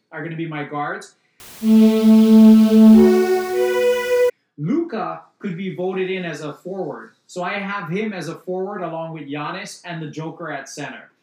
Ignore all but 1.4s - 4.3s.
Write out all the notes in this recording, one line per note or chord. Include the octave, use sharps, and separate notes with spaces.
A3
F#4
B4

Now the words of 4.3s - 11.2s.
Luka could be voted in as a forward, so I have him as a forward along with Giannis and the Joker at center.